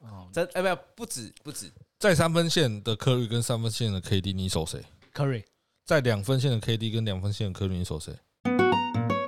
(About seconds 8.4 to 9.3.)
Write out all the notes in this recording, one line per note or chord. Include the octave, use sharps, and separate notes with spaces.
B3
F#4
A#5
A#2
C#5